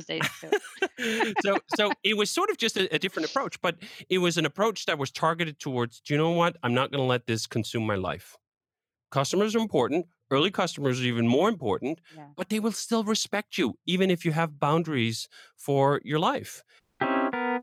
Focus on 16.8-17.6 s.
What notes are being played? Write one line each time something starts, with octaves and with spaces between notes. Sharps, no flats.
C4 C#4 D#4 E4 G4
B3 A#4